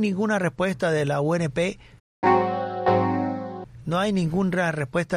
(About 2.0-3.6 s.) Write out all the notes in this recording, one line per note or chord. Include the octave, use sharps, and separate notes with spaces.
G#2 F#3 C4 F#4
G#2 F#3 C4 F#4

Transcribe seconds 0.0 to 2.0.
ninguna respuesta de la UNP,